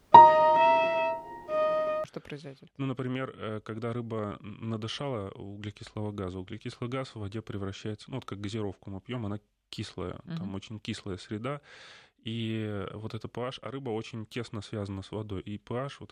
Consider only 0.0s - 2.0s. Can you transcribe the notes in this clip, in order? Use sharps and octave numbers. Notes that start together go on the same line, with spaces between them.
D#5 A#5
E5
D#5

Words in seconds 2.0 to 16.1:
что произойдет? Ну, например, э, когда рыба надышала углекислого газа, углекислый газ в воде превращается, ну, вот как газировку мы пьем, она кислая, угу. там очень кислая среда, и вот это pH, а рыба очень тесно связана с водой, и pH, вот